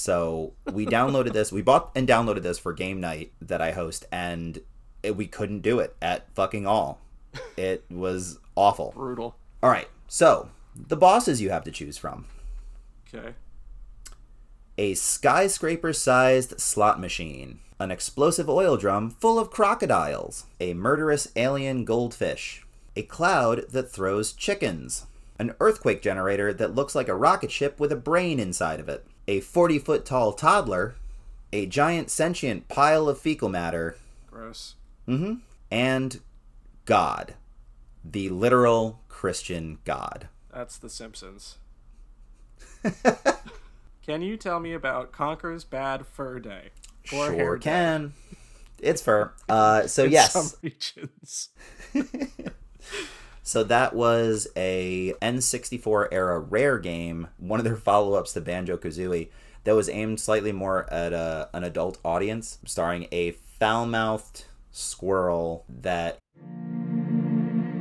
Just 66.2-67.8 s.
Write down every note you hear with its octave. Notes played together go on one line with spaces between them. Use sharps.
D3 F3 A#3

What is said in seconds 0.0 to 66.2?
So we downloaded this. We bought and downloaded this for game night that I host, and it, we couldn't do it at fucking all. It was awful. Brutal. All right. So the bosses you have to choose from Okay. a skyscraper sized slot machine, an explosive oil drum full of crocodiles, a murderous alien goldfish, a cloud that throws chickens, an earthquake generator that looks like a rocket ship with a brain inside of it, a 40 foot tall toddler, a giant sentient pile of fecal matter, Gross. Mm-hmm. and God, the literal Christian God. That's The Simpsons. Can you tell me about Conker's Bad Fur Day? Or sure Day can. It's fur. Uh, so in yes, Some regions. So that was a N64 era rare game, one of their follow-ups to Banjo-Kazooie that was aimed slightly more at a, an adult audience, starring a foul-mouthed squirrel that